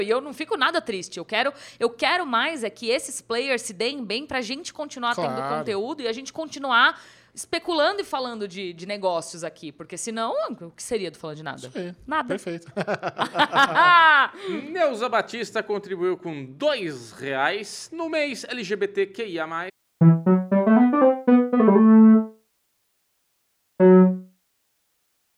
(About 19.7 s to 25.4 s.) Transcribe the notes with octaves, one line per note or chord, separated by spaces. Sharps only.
E3
F#3
G3
A3
B3
D4
C4
B3
B3
A3
G3
A3
F#3